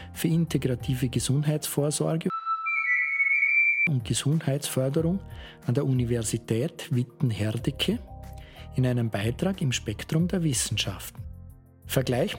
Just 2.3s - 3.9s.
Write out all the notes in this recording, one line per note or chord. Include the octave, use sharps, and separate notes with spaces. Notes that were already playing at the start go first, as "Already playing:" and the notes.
Already playing: E6
D7
C#7
B6
C#7
D7
C#7
D7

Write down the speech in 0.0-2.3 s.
für integrative Gesundheitsvorsorge